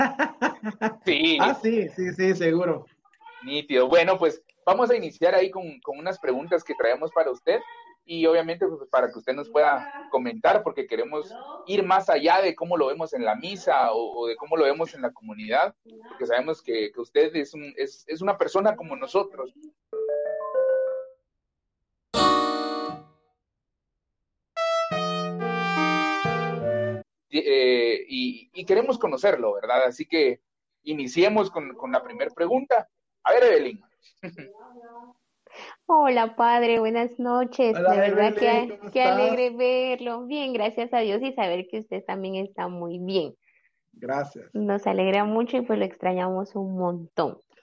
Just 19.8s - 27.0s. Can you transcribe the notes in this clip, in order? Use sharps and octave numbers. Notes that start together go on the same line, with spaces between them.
A4
D5
D#5
C6
C5
C5
E6
A#3 D4 D#4 F#4
E5
F3 A4 D#5 F#5
A#3 G4
D#4
E3 A#3 G#4 B4
A2 F#4 D5